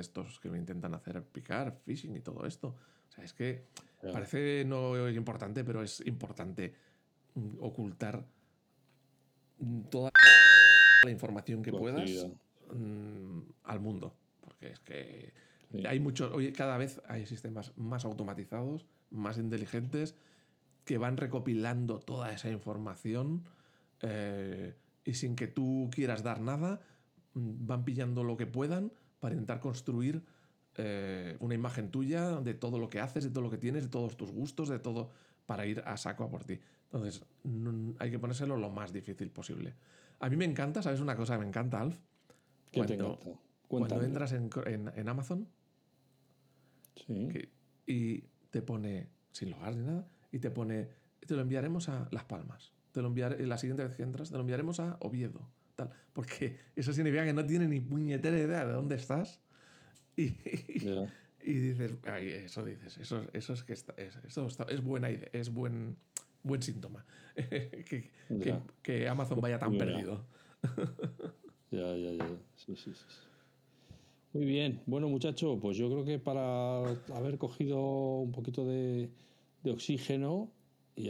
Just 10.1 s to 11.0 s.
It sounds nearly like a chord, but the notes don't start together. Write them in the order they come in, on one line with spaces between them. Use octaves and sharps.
G6 A#6 G#6 F7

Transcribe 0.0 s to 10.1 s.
estos que me intentan hacer picar, phishing y todo esto. O sea, es que parece no importante, pero es importante ocultar toda